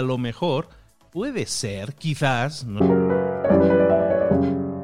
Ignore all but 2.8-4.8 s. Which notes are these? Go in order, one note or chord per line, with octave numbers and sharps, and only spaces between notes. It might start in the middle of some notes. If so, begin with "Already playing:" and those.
Already playing: F#2 C#3 F#3 G4
A#4
B4
C#5
F#2 E3 G3 D5
B4
B4
D5
E5
D5
C#5
D5
F#2 C#3 G3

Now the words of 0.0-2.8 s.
lo mejor puede ser, quizás, no